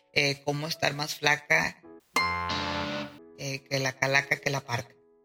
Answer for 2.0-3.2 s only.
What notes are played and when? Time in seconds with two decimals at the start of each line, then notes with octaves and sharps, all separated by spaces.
2.16 F2 C6
2.51 C#2 D4